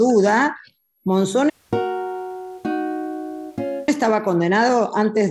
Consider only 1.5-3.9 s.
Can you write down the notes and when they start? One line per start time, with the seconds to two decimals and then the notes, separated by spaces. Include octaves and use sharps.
1.73 F#4 A#4
2.65 D#4 F#4
3.58 C#4 F4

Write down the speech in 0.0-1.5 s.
duda. Monzón